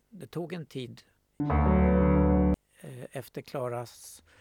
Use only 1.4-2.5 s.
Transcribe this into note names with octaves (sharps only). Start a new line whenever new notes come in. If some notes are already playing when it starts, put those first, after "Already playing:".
Already playing: D3
D2
F#3
B3
D3
D2
F#3